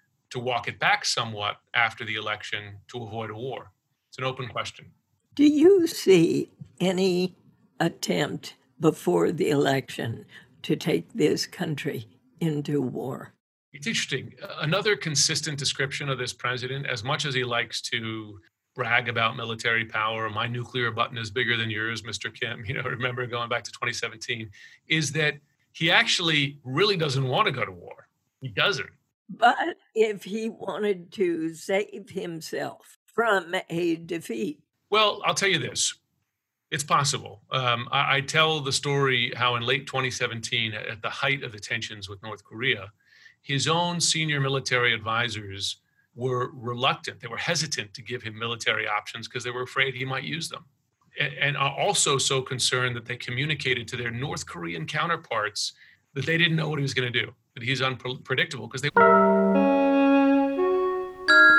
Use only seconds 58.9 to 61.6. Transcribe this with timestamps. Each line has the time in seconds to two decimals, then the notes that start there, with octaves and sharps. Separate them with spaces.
58.96 G3 A#4 E5
59.54 C#4
60.58 F#4
61.28 D#4 F6 G#6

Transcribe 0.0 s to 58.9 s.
to walk it back somewhat after the election to avoid a war? It's an open question. Do you see any attempt before the election to take this country into war? It's interesting. Another consistent description of this president, as much as he likes to brag about military power, my nuclear button is bigger than yours, Mr. Kim, you know, remember going back to 2017, is that he actually really doesn't want to go to war. He doesn't. But if he wanted to save himself from a defeat. Well, I'll tell you this it's possible. Um, I, I, tell the story how in late 2017, at the height of the tensions with North Korea, his own senior military advisors were reluctant, they were hesitant to give him military options because they were afraid he might use them. And, are also so concerned that they communicated to their North Korean counterparts that they didn't know what he was going to do that he's unpredictable because they